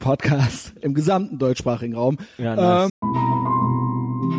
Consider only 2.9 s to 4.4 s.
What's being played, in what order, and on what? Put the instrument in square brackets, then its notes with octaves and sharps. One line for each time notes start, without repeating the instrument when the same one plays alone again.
[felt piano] C2 B2 B5
A#5
B5
C6
C2 B2
C3 E3